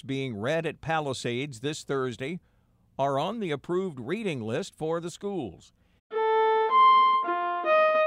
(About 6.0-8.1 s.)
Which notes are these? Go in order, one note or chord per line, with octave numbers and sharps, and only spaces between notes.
A4
C6
F4
D#5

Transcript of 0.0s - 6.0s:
being read at Palisades this Thursday are on the approved reading list for the schools.